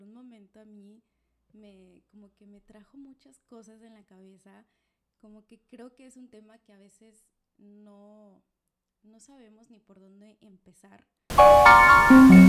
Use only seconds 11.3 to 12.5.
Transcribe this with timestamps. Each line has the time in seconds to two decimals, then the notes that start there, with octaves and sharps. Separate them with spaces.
11.38 D5 F#5 G#5 C#6
11.65 A#5 C6 D6 F6 A6 C#7
11.88 C#6 F6 A6
12.10 C4
12.30 F#3 C#7